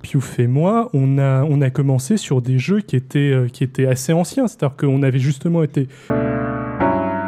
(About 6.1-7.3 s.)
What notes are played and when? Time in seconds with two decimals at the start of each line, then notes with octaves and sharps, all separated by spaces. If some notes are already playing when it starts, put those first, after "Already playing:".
Already playing: C#2 B2 A3 D4
6.79 G2 F#3 C#4 E4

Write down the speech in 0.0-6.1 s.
Piouf et moi, on a on a commencé sur des jeux qui étaient euh, qui étaient assez anciens, c'est-à-dire qu'on avait justement été